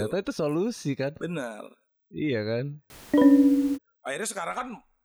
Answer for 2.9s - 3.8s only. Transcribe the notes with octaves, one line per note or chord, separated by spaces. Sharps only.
C#4 D4 B4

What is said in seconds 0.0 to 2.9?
Ternyata itu solusi kan? Benar. Iya kan?